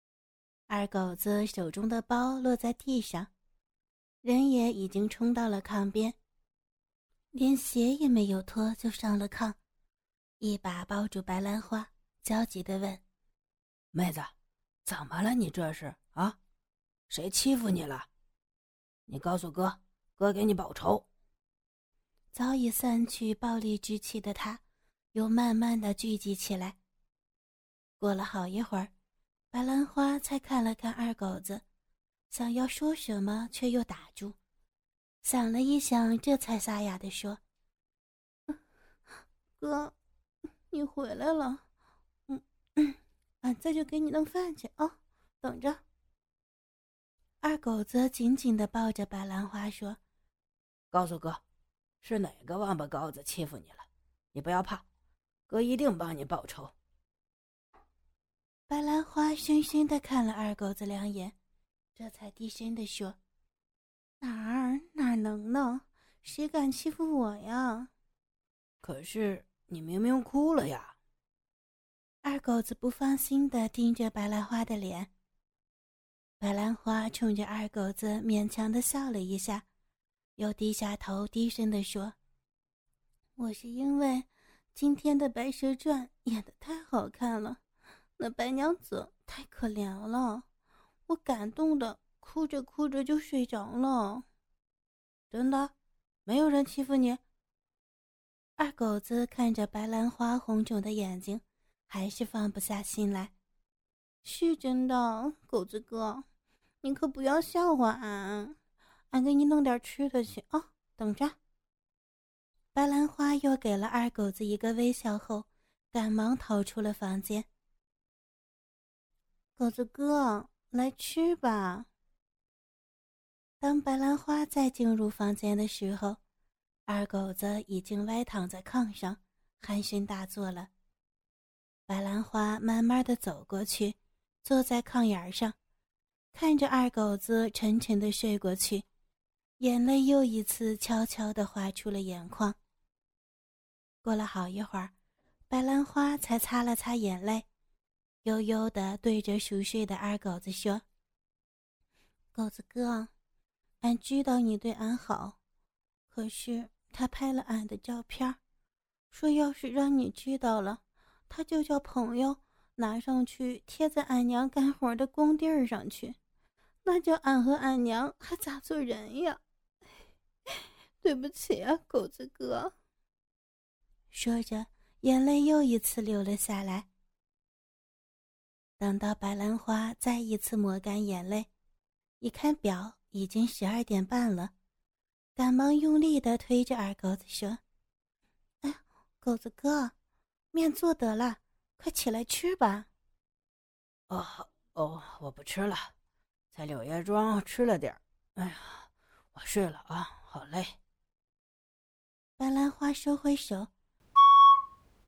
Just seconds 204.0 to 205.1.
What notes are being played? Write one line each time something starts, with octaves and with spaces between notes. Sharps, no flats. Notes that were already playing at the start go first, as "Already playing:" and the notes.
C#6